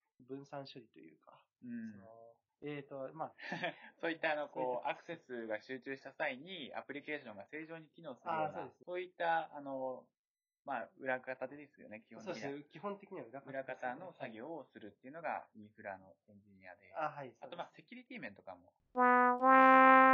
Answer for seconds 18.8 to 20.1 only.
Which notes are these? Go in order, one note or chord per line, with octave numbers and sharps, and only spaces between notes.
B3
C4